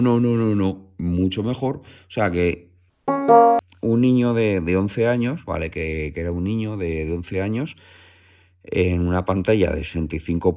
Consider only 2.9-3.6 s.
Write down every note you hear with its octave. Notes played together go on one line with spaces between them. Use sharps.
C#4
A#3